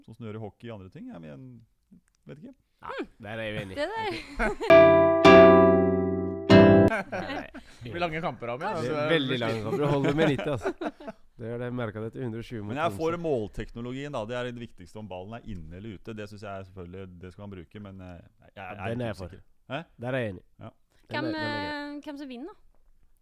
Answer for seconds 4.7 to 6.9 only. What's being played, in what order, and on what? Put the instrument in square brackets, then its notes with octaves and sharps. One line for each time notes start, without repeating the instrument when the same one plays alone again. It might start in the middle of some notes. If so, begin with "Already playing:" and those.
Already playing: [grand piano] F#2 D3 G3 [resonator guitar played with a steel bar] E4 G4
[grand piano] F#2 F#3 C4 [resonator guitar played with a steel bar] E4 G4
[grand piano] A1 G2 E3 G3 [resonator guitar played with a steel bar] C4 E4